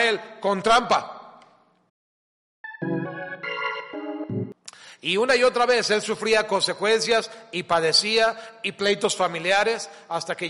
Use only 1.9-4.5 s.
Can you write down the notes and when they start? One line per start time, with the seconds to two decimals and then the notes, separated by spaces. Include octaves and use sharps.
2.64 A5
2.82 C#3 E3 F#3 E4 B4 G#5
3.05 C#5 F#5 G#5
3.43 A4 B4 C#5 B5 C6 F6
3.93 D4 D#4 G#4
4.29 A2 C3 F#3 G#3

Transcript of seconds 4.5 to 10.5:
Y una y otra vez él sufría consecuencias y padecía y pleitos familiares hasta que